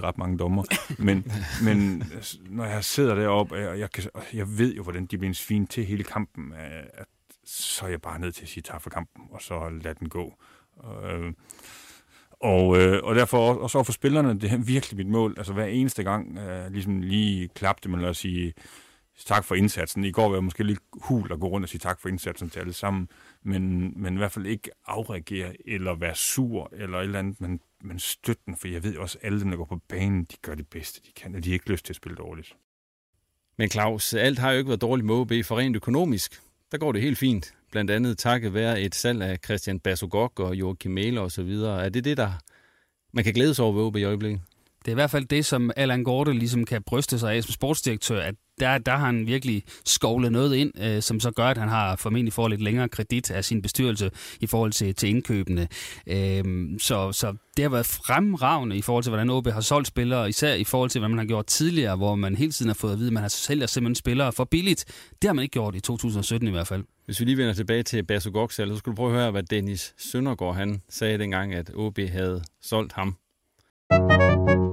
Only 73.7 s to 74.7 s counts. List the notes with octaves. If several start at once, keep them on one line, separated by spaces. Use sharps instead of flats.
F#2 E5
F#2 D#5
C#5
F#2 D5
F#2 C#5